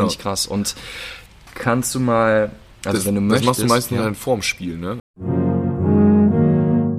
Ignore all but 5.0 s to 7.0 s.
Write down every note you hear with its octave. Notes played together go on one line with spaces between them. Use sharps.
F#2 C#3 F3 A#3
F#2 D#3 G#3
G#2 D#3 F#3 A#3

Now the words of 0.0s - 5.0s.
Finde ich krass. Und kannst du mal, also das, wenn du möchtest. Das machst du meistens ja. halt vorm Spiel, ne?